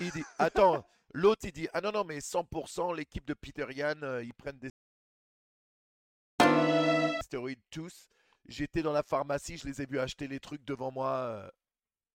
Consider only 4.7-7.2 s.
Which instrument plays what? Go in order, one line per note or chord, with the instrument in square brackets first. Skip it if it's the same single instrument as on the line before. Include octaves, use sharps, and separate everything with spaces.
[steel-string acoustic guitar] D#3 B3 [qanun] D4 [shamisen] F4 C5 F5 [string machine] E5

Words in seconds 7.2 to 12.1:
stéroïdes tous. J'étais dans la pharmacie, je les ai vus acheter les trucs devant moi.